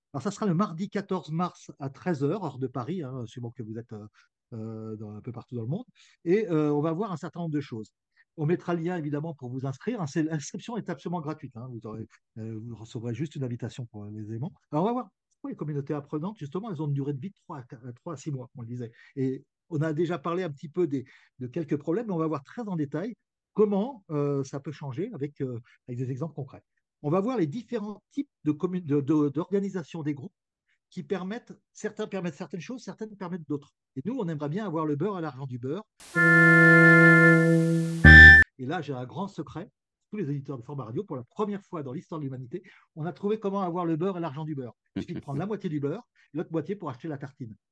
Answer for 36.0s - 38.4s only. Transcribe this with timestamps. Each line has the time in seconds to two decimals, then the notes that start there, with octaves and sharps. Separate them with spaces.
36.16 E3 F4
38.05 D#2 G5 A6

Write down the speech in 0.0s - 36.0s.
Alors, ça sera le mardi 14 mars à 13h, heure de Paris, hein, suivant que vous êtes euh, dans, un peu partout dans le monde. Et euh, on va voir un certain nombre de choses. On mettra le lien évidemment pour vous inscrire. L'inscription est absolument gratuite. Hein. Euh, vous, recevrez juste une invitation pour les éléments. Alors on va voir. Les communautés apprenantes, justement, elles ont une durée de vie de 3 à, 3 à 6 mois, on le disait. Et on a déjà parlé un petit peu des, de quelques problèmes, mais on va voir très en détail comment ça peut changer avec, avec des exemples concrets. On va voir les différents types d'organisation de, des groupes qui permettent, certains permettent certaines choses, certaines permettent d'autres. Et nous, on aimerait bien avoir le beurre à l'argent du beurre.